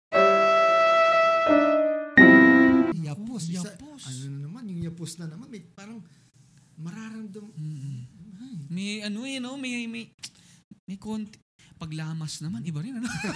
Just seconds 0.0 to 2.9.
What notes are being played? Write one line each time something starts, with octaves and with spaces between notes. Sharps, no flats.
G3 C#5 D5 E5
D4 D#4 D#5
G2 B2 F3 C4 E4 A#6